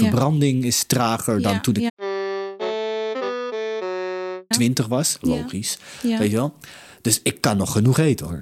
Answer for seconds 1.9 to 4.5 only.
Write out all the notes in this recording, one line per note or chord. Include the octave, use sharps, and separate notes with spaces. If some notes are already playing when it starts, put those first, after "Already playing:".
G3
F#3 A3
C4
G3 B3
A3
F#3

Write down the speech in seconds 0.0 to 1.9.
verbranding is trager dan Ja, toen ik ja.